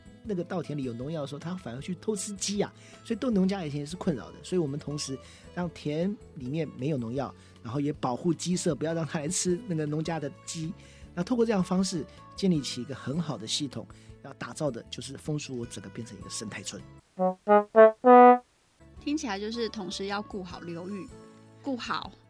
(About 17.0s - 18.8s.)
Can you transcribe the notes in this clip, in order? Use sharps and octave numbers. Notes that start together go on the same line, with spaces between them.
F#3
G#3
A3
B3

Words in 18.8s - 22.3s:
听起来就是同时要顾好流域，顾好